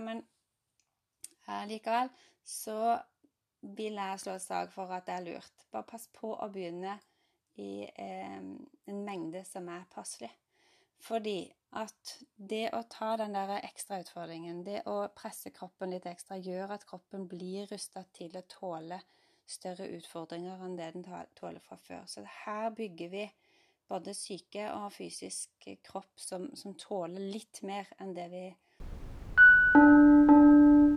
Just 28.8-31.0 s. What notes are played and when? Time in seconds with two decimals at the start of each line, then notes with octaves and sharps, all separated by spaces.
29.38 F#6
29.75 D4
30.29 D4